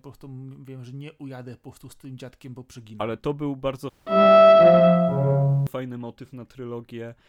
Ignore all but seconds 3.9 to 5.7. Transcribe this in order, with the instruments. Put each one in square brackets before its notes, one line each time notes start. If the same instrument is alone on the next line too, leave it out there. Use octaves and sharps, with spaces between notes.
[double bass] G3 [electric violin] E5
[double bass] F3
C#3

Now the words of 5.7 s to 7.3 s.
fajny motyw na trylogię.